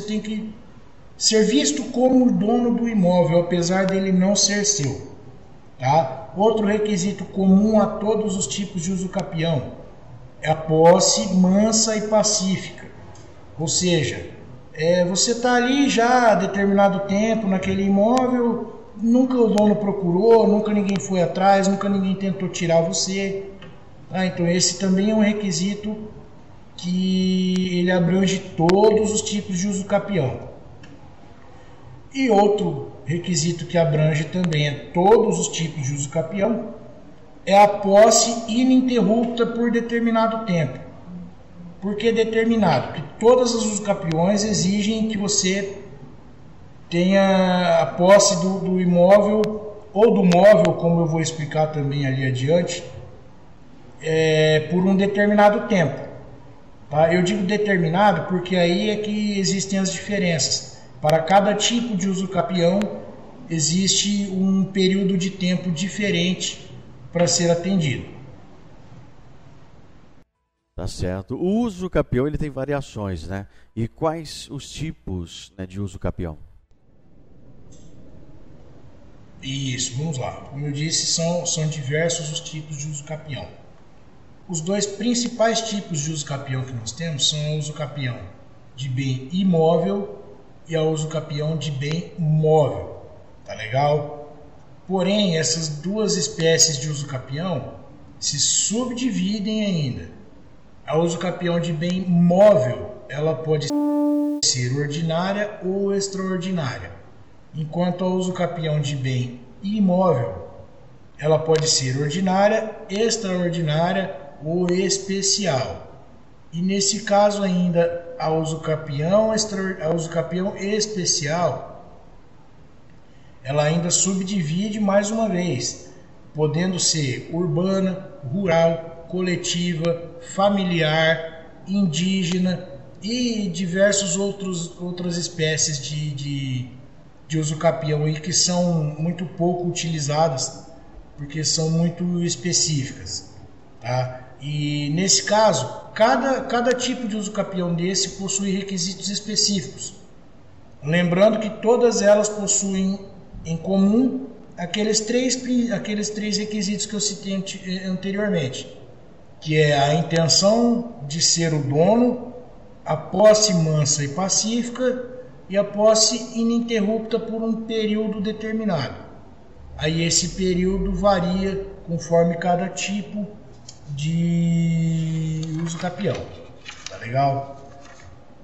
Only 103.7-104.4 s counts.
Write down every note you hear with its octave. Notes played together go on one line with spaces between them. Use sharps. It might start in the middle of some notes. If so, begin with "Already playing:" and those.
Already playing: D4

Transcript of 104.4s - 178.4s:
ser ordinária ou extraordinária. Enquanto a uso capião de bem imóvel, ela pode ser ordinária, extraordinária ou especial. E nesse caso ainda a uso capião, a uso capião especial, ela ainda subdivide mais uma vez, podendo ser urbana, rural, coletiva, familiar, indígena, e diversos outros outras espécies de, de, de uso capião aí que são muito pouco utilizadas porque são muito específicas, tá? E nesse caso, cada, cada tipo de uso capião desse possui requisitos específicos. Lembrando que todas elas possuem em comum aqueles três, aqueles três requisitos que eu citei anteriormente, que é a intenção de ser o dono, a posse mansa e pacífica e a posse ininterrupta por um período determinado. Aí esse período varia conforme cada tipo de uso capião. Tá legal?